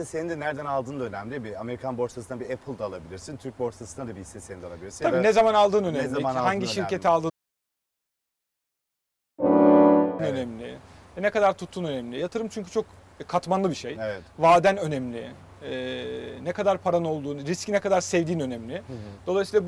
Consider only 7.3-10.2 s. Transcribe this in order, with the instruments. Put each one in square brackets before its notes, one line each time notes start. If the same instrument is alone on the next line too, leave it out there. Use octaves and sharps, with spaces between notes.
[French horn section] F#2 A2 D4 B4 C#5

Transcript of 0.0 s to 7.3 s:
senedi de nereden aldığın da önemli. Bir Amerikan borsasından bir Apple da alabilirsin. Türk borsasından da bir hisse senedi alabilirsin. Tabii ne zaman aldığın önemli, zaman aldığın hangi önemli. şirketi aldığın